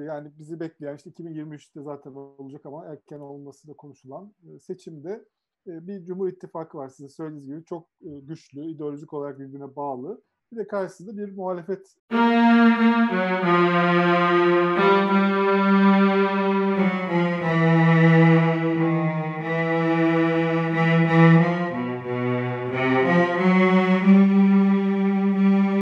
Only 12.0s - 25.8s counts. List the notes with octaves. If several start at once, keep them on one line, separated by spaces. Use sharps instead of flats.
A#3
A#3
F#3
F3
G3
G3
F#3
F3
E3
D#3
E3
E3
E3
F3
B2
B2
C3
F3
F#3
G3
G3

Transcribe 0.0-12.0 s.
yani bizi bekleyen işte 2023'te zaten olacak ama erken olması da konuşulan e, seçimde bir Cumhur İttifakı var sizin söylediğiniz gibi çok e, güçlü, ideolojik olarak birbirine bağlı. Bir de karşısında bir muhalefet